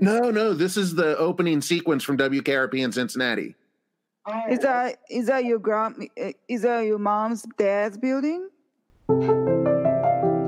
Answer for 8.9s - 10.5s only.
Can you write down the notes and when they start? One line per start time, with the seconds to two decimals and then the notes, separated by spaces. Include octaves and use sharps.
9.09 C3 A4
9.28 A4
9.47 E3 C5
9.66 D5
9.85 C3 E5
10.03 F5
10.22 E3 G4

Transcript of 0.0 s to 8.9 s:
No, no, this is the opening sequence from WKRP in Cincinnati. Oh, Is that is that your grand? Eh, is that your mom's dad's building?